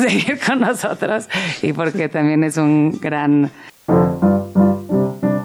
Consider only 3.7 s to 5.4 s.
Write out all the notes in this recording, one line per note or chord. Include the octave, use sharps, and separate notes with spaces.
F1 F2 D3 F3 A3
G2 G3 F4
G2 G3 F4
C3 G3 D4
C3 G3 D4